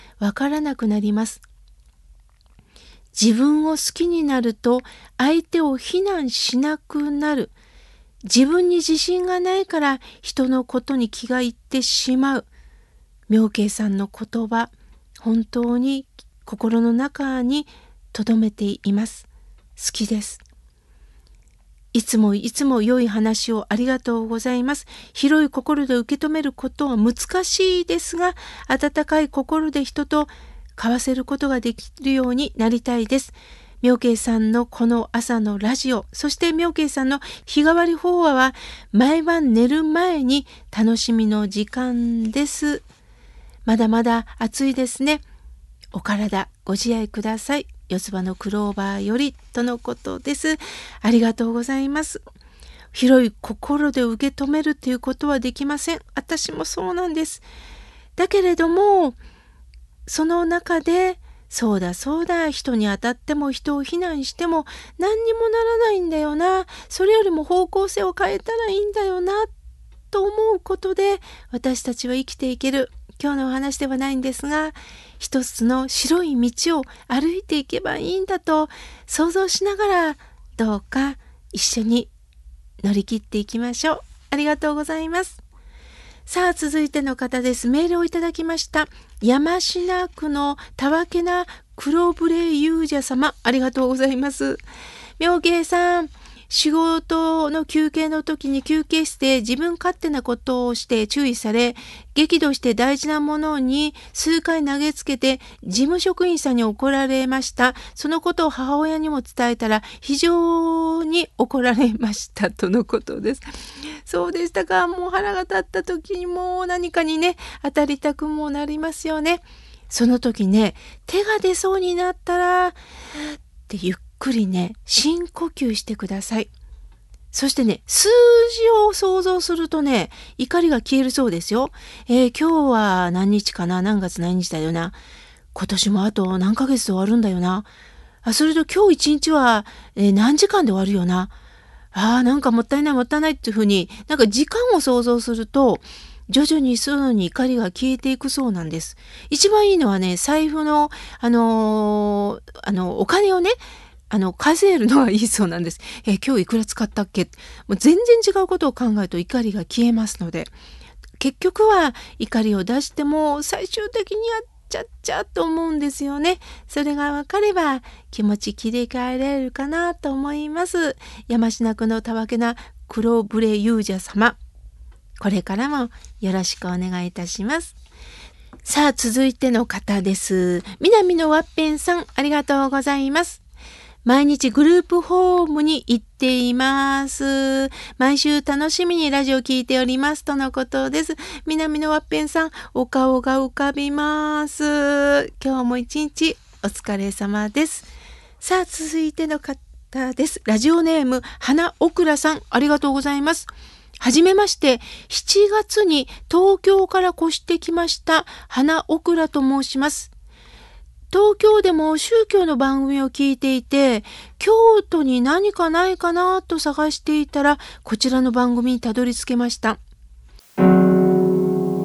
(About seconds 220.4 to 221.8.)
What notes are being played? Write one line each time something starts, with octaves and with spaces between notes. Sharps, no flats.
E2 D#3 F#3 C4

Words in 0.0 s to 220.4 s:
わからなくなります。自分を好きになると相手を非難しなくなる。自分に自信がないから人のことに気がいってしまう。妙慶さんの言葉、本当に心の中に留めています。好きです。いつもいつも良い話をありがとうございます。広い心で受け止めることは難しいですが、温かい心で人と交わせることができるようになりたいです。妙慶さんのこの朝のラジオ、そして妙慶さんの日替わり法話は毎晩寝る前に楽しみの時間です。まだまだ暑いですね。お体ご自愛ください。四つ葉のクローバーよりとのことです。ありがとうございます。広い心で受け止めるということはできません。私もそうなんです。だけれども、その中でそうだそうだ人に当たっても人を非難しても何にもならないんだよなそれよりも方向性を変えたらいいんだよなと思うことで私たちは生きていける今日のお話ではないんですが一つの白い道を歩いていけばいいんだと想像しながらどうか一緒に乗り切っていきましょうありがとうございますさあ、続いての方です。メールをいただきました。山科区のたわけな黒ブレユージャ様、ありがとうございます。妙慶さん、仕事の休憩の時に休憩して自分勝手なことをして注意され、激怒して大事なものに数回投げつけて事務職員さんに怒られました。そのことを母親にも伝えたら非常に怒られましたとのことです。そうでしたか。もう腹が立った時にもう何かにね、当たりたくもなりますよね。その時ね、手が出そうになったら、ってゆっくりね、深呼吸してください。そしてね、数字を想像するとね、怒りが消えるそうですよ。えー、今日は何日かな？何月何日だよな？今年もあと何ヶ月で終わるんだよな？あ、それと今日一日は、えー、何時間で終わるよな？ああ、なんかもったいないもったいないっていうふうに、なんか時間を想像すると、徐々にすぐに怒りが消えていくそうなんです。一番いいのはね、財布の、あのー、あの、お金をね、あの、数えるのはいいそうなんです。え今日いくら使ったっけ？もう全然違うことを考えると怒りが消えますので、結局は怒りを出しても最終的にはちゃっちゃと思うんですよね。それが分かれば気持ち切り替えられるかなと思います。山科区のたわけな黒ブレ勇者様。これからもよろしくお願いいたします。さあ、続いての方です。南のワッペンさん、ありがとうございます。毎日グループホームに行っています。毎週楽しみにラジオ聞いておりますとのことです。南のワッペンさん、お顔が浮かびます。今日も一日お疲れ様です。さあ、続いての方です。ラジオネーム、花オクラさん、ありがとうございます。はじめまして、7月に東京から越してきました花オクラと申します。東京でも宗教の番組を聞いていて、京都に何かないかなと探していたら、こちらの番組にたどり着けました。